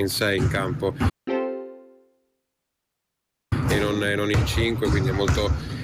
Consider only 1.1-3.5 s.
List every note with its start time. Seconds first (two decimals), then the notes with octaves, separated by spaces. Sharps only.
1.27 C4 F4 G4 A4 C5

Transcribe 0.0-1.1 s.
in 6 in campo